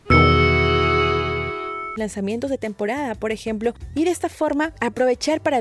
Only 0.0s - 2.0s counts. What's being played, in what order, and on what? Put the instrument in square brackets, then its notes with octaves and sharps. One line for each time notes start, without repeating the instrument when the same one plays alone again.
[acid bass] E2 [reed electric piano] B2 D#3 [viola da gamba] E4 F#4 G#4 [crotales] E6 C#7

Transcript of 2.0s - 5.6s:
lanzamientos de temporada, por ejemplo, y de esta forma aprovechar para